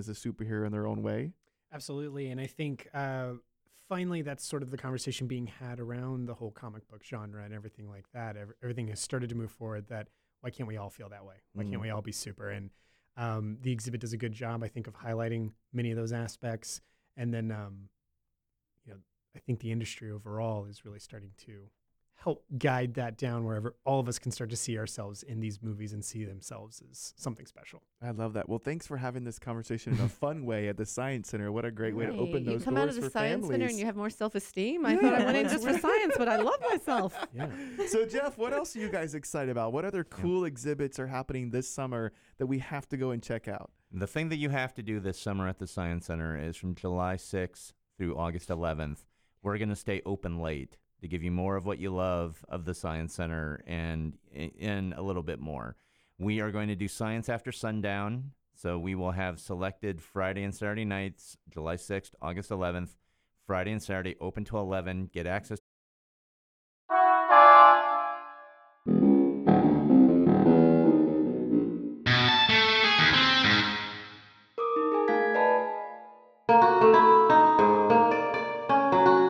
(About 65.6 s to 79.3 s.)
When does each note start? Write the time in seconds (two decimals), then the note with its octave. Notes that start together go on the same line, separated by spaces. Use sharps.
66.90 E4 F#4
67.29 D4 F4 D5 E5 G#5
68.86 E1
69.01 C#2
69.46 D#1
69.61 D2
69.89 C2
70.08 F2
70.26 D#1
70.45 E2
70.85 D#2
71.06 D#2
71.25 B1
71.50 A#1
72.07 B2
72.29 A5
72.50 A3
72.84 G#4
72.99 D#2
73.13 C4
73.44 G#2
74.58 A#4 D6 D#6
74.76 D#4
74.92 G#4 A#4 G#5
75.08 A3 F4 F5 G#5 G#6 B6
75.34 B4 D5 D#5 G#5 A5 B5
76.49 A#3
76.62 F#4
76.81 A3
76.94 E4
77.30 D#4
77.59 G#2
77.90 A#3
78.11 D5
78.34 D5
78.69 C#4
78.92 F#3
79.06 F#4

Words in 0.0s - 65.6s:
is a superhero in their own way. Absolutely. And I think uh, finally that's sort of the conversation being had around the whole comic book genre and everything like that. Ev- everything has started to move forward that why can't we all feel that way? Why can't we all be super? And um, the exhibit does a good job, I think, of highlighting many of those aspects. And then, um, you know, I think the industry overall is really starting to help guide that down wherever all of us can start to see ourselves in these movies and see themselves as something special. I love that. Well, thanks for having this conversation in a fun way at the Science Center. What a great way to open those doors for families. you come out of the science families. center and you have more self-esteem. I thought I went in just for science, but I love myself. Yeah. so Jeff, what else are you guys excited about? What other cool exhibits are happening this summer that we have to go and check out? The thing that you have to do this summer at the Science Center is from July 6th through August 11th, we're going to stay open late to give you more of what you love of the Science Center and in a little bit more. We are going to do Science After Sundown. So we will have selected Friday and Saturday nights, July 6th, August 11th, Friday and Saturday open till 11. Get access